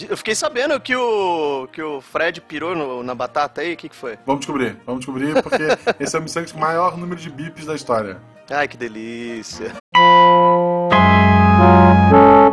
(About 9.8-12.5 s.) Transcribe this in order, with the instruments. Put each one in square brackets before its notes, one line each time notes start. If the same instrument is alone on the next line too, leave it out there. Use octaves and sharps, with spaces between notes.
[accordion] F3 [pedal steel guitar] B5
[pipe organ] F#2 G#5 [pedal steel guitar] G#3 E5 C6
[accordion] F#3 F4
C#4 A4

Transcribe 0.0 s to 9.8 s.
Eu fiquei sabendo que o, que o Fred pirou no, na batata aí, o que, que foi? Vamos descobrir, vamos descobrir, porque esse é o missão com o maior número de bips da história. Ai, que delícia.